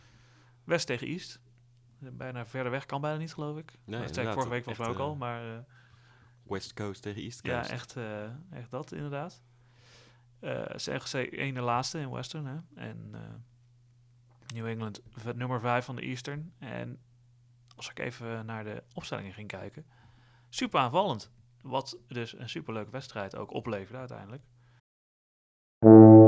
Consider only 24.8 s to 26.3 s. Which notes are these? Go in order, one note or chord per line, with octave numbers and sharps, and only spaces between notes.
A2